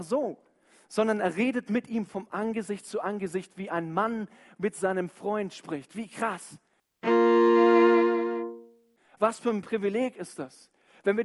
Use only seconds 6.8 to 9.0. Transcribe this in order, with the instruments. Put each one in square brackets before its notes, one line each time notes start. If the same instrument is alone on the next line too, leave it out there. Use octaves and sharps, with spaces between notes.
[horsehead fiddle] A#3 F4